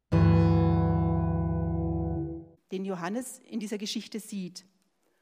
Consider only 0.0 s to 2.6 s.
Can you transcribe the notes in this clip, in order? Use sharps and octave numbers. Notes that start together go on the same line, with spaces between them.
D2 G2 E3